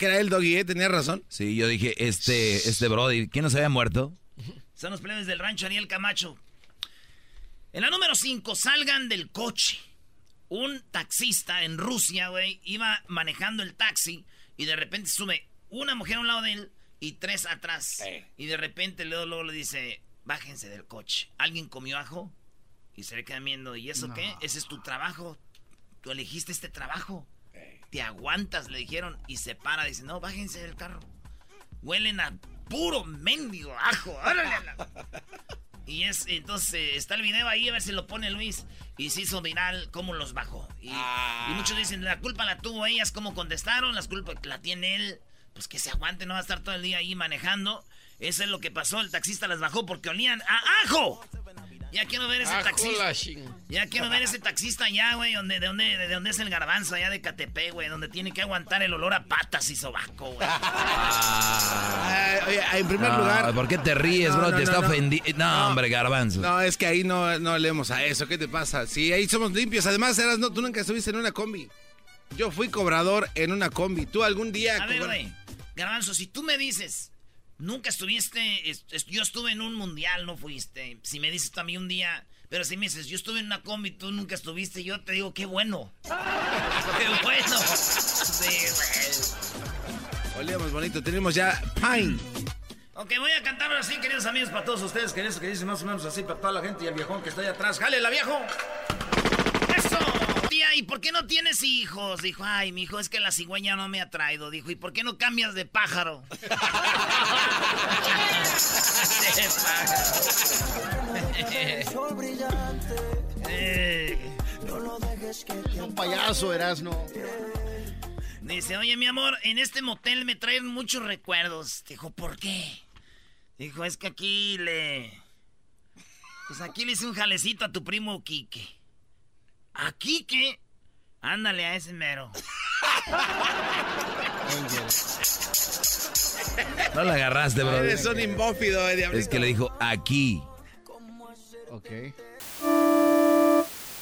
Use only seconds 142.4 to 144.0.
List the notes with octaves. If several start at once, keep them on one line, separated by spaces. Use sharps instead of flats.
D4 E4 D5